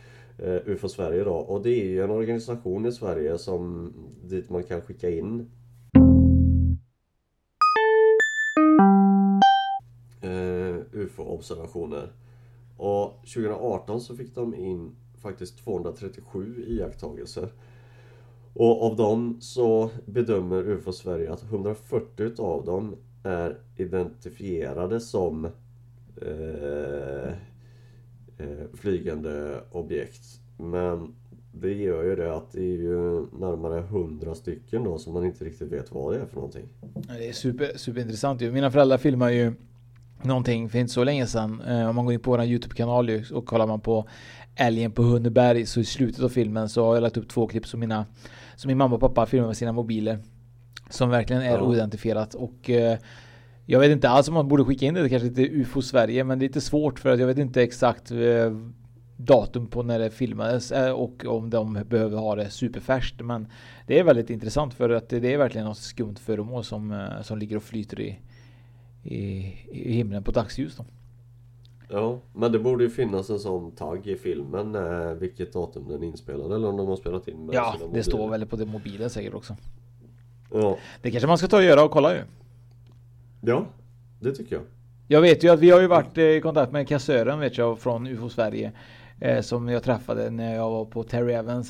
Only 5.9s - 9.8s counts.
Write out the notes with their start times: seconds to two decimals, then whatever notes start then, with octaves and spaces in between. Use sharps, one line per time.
5.95 E1 C4
7.61 D#6
7.76 A4
8.20 A6
8.57 D#4
8.79 G3
9.42 G5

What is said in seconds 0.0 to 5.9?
Eh, UFO Sverige då. Och det är ju en organisation i Sverige som dit man kan skicka in